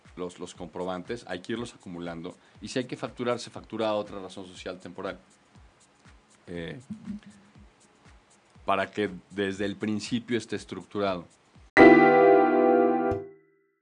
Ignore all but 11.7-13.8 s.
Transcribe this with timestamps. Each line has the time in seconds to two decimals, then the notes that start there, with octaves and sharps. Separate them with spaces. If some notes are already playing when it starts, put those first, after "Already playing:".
11.77 D#3 B3 E4 F4 G4 B6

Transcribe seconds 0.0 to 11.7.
los, los comprobantes hay que irlos acumulando. Y si hay que facturar, se factura a otra razón social temporal. Eh, para que desde el principio esté estructurado.